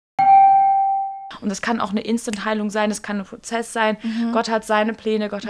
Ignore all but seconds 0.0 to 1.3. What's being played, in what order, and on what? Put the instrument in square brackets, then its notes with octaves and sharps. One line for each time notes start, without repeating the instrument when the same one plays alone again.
[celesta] G5